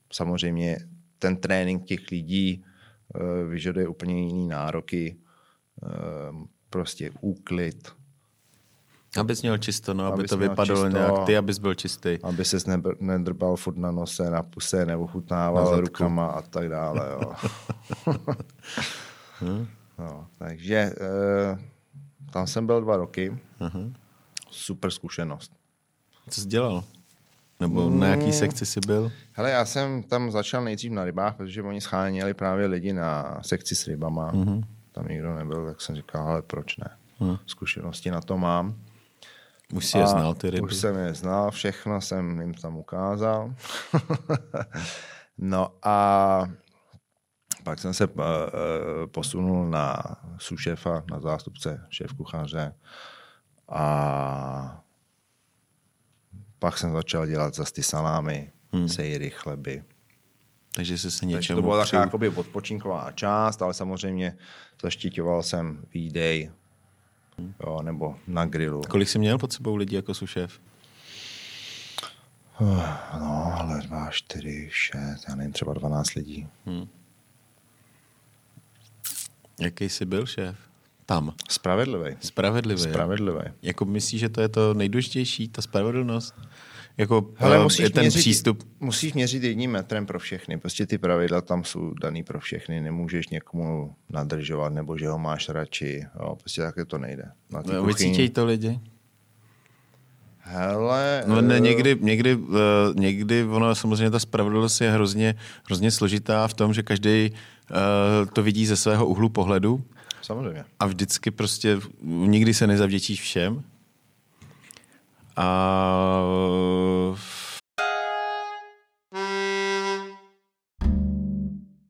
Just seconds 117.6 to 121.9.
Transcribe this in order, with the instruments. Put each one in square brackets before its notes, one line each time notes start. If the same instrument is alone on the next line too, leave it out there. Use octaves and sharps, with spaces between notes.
[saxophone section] G#4 [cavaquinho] D#5 F5 F#5
[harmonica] G3
[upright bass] D2 G3